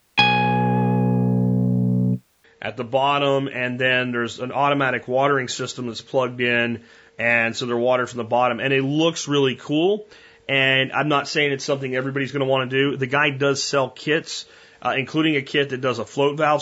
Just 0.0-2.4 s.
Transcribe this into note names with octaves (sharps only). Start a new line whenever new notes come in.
B1 G#5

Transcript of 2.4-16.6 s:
at the bottom, and then there's an automatic watering system that's plugged in, and so they're watered from the bottom, and it looks really cool. And I'm not saying it's something everybody's going to want to do. The guy does sell kits, uh, including a kit that does a float valve.